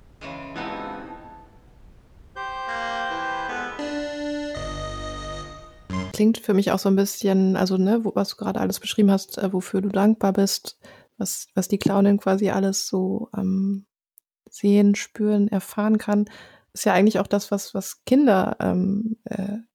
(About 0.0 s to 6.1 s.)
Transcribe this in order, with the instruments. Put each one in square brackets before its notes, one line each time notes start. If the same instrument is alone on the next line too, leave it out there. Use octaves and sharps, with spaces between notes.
[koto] C#3 E3 G#3
[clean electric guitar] C#2 E3 [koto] B3 C4 D#4 [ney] A5
[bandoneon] G4 C5 G6
[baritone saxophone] A#3
E3
[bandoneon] G#3 A4 [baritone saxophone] B3
[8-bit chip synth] D4
G1 D#5
F#2 C6